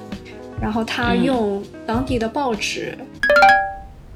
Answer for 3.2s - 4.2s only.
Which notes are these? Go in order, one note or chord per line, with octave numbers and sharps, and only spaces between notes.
G#6
D5
F6
G5
G#6